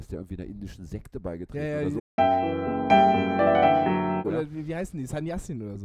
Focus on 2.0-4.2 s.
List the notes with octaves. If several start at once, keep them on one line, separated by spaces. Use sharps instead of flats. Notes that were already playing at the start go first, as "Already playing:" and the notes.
F#2 E5 G5
E3
F#1
G3 E5 G5
F#2
E3 D5
E5
F#5
D3 E5 G5
F#3